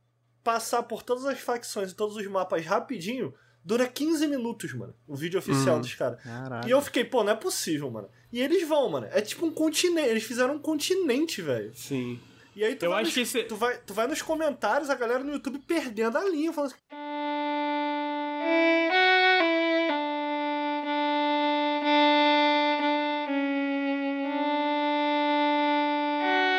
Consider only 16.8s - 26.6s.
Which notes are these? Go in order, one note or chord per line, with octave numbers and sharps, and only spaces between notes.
D4
E4
F#4
E4
D4
D4
D4
D4
C#4
D4
F#4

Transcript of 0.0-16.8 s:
passar por todas as facções e todos os mapas rapidinho Dura 15 minutos, mano. O vídeo oficial hum, dos caras. E eu fiquei, pô, não é possível, mano. E eles vão, mano. É tipo um continente. Eles fizeram um continente, velho. Sim. E aí tu, eu vai acho nos, que esse... tu, vai, tu vai nos comentários, a galera no YouTube perdendo a linha, falando assim,